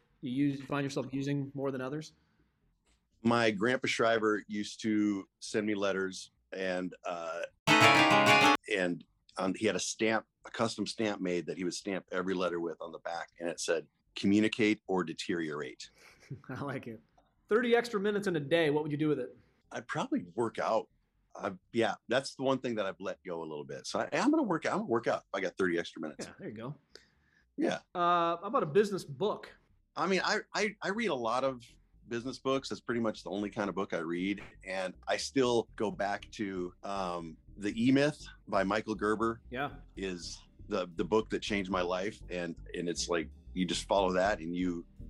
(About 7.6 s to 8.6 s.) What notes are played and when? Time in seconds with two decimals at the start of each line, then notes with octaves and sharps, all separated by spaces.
7.67 A3 C#4 D#4 A4 B4 D#5
7.81 C#3 E4 C#5 D5 F5 G#5
7.95 D#4 G4 F5
8.11 C#3 G#3
8.26 F#4 G#4 C#5 D5 F5 G#5
8.41 C#4 D4 A4 G#5